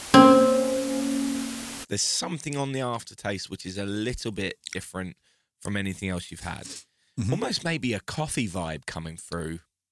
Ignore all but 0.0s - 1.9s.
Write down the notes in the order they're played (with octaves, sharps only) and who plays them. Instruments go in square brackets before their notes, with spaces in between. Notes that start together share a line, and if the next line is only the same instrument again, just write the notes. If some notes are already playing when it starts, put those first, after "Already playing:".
[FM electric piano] A#3 C#4 [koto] C4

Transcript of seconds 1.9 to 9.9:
There's something on the aftertaste which is a little bit different from anything else you've had. Mm-hmm. Almost maybe a coffee vibe coming through